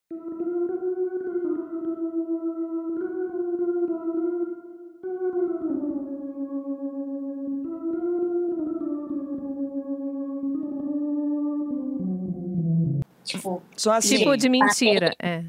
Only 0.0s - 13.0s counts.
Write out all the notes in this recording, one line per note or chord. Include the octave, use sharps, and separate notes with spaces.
E4
E4
F4
F#4
F#4
F4
D#4
E4
E4
F4
F#4
F4
F4
E4
F4
F#4
F4
E4
D#4
C#4
D4
C#4
E4
F4
F4
E4
D#4
E4
D4
C#4
C#4
D#4
D4
C#4
D4
C4
F#3
F3
E3
C#3